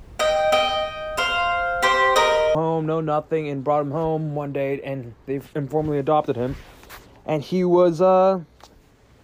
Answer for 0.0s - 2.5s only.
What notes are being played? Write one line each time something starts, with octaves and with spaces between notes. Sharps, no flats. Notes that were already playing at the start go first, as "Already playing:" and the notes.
D#5 G5
D#5 G5
C5 F5
G4 C5
A#4 D#5